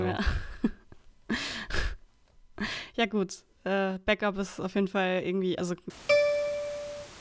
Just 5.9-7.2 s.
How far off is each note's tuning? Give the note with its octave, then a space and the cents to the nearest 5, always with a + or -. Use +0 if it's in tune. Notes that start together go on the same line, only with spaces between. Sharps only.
D5 -10 D6 +0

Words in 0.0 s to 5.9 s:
Ja. ja gut, äh, Backup ist auf jeden Fall irgendwie, also